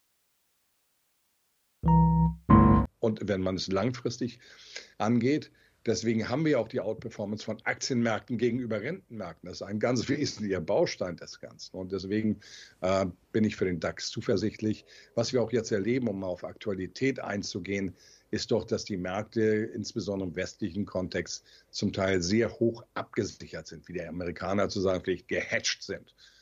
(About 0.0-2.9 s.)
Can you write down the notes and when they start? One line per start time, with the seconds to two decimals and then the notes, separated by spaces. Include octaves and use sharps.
1.83 C2 E3 A#5
2.50 G1 C2 A2 C6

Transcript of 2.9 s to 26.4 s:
Und wenn man es langfristig angeht, deswegen haben wir auch die Outperformance von Aktienmärkten gegenüber Rentenmärkten. Das ist ein ganz wesentlicher Baustein des Ganzen. Und deswegen äh, bin ich für den DAX zuversichtlich. Was wir auch jetzt erleben, um mal auf Aktualität einzugehen, ist doch, dass die Märkte insbesondere im westlichen Kontext zum Teil sehr hoch abgesichert sind, wie der Amerikaner zu sagen, vielleicht gehatcht sind.